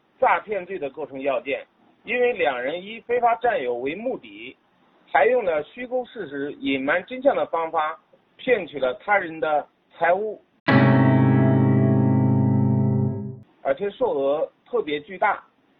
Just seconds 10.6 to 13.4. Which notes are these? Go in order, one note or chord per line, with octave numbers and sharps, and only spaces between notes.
G#2 C3 A3 A#3 C#4 E4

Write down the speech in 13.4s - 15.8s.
而且数额特别巨大。